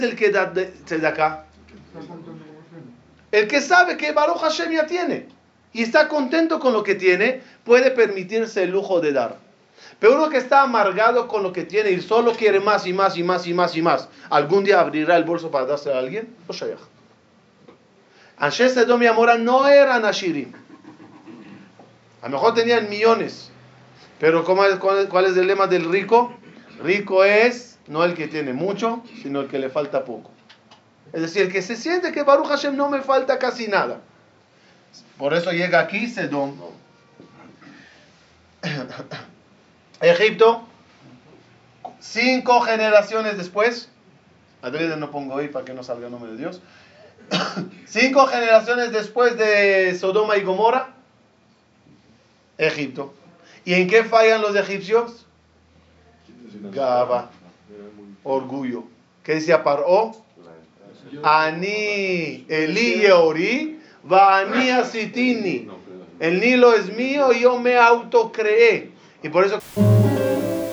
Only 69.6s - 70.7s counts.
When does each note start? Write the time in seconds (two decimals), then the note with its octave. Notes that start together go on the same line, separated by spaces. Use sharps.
69.76 A2 F#3 G#3
70.03 C#4 D4 F4 G4 G#4
70.16 C#4 C5 D5
70.36 E4